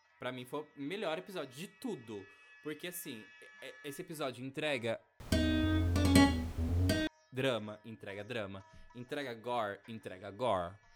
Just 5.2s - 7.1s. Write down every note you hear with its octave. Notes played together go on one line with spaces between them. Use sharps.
E2 D#4
F2
D4
C#4
C#4
E2
E2
F2
F#2
D#4